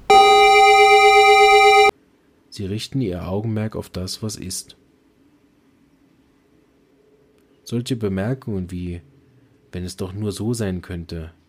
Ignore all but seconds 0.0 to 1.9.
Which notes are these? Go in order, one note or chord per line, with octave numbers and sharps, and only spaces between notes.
G#4 G5